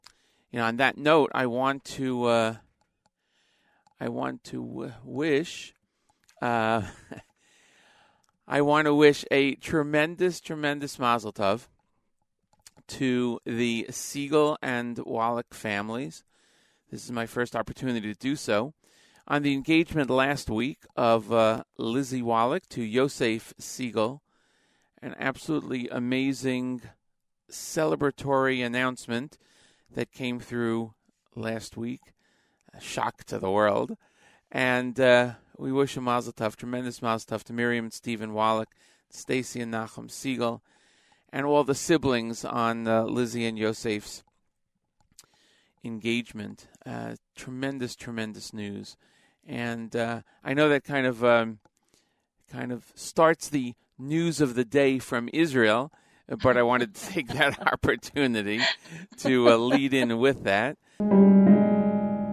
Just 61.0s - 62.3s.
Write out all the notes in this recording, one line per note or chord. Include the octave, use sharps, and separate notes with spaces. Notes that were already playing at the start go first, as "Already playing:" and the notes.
Already playing: G#3
G3
G#3